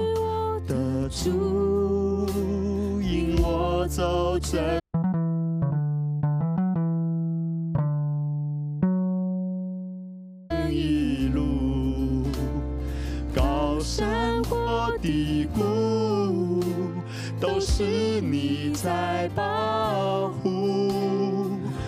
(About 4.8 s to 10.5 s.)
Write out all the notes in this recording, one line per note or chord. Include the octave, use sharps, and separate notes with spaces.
E3
F#3
E3
C#3
D3
D3
E3
F#3
E3
C#3
D3
F#3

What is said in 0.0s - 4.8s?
我的主，引我走正